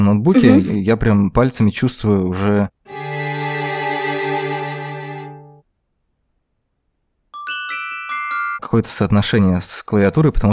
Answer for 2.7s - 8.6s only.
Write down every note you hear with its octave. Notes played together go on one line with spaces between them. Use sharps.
D3 G4 G#4 A5 B6
D6
F#6 E7 F#7 G7
E6 B6 D7 E7
E7
D6 F#6 B6 C7
D6 F6 B6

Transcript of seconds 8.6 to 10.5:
какое-то соотношение с клавиатурой, потому